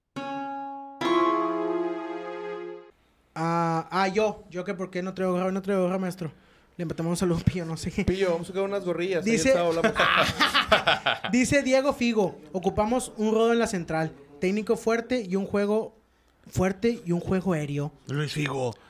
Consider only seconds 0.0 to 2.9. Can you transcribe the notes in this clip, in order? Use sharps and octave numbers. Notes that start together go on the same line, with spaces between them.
C#4
F3 E4 F4 G#4 C#6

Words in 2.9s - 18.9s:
Ah, ah, yo, yo que por qué no traigo gorra, no traigo gorra, maestro. Le metemos un saludo a Pillo, no sé qué. Pillo, vamos a sacar unas gorrillas. Dice-. Dice Diego Figo, ocupamos un rodo en la central, técnico fuerte y un juego fuerte y un juego aéreo. Luis Figo.